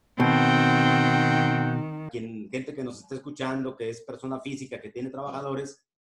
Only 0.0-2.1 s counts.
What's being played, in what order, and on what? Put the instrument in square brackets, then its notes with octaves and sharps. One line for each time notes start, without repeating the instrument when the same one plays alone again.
[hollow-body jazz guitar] B2 [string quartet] D#3 [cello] C4 [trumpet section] F#5 G5